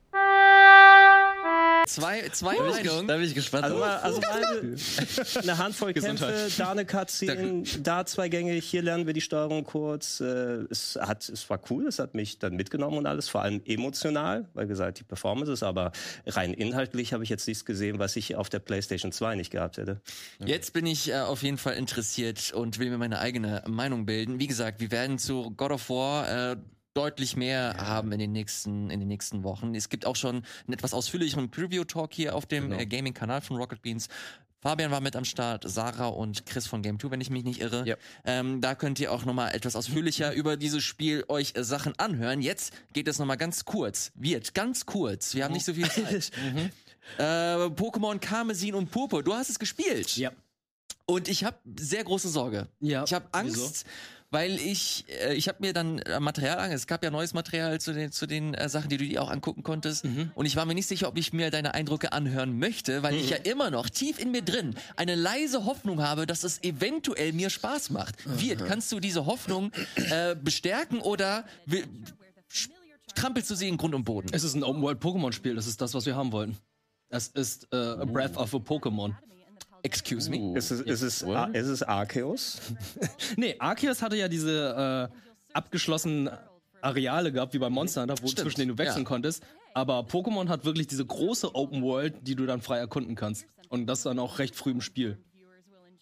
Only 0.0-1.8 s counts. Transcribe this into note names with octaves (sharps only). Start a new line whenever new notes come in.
G4
E4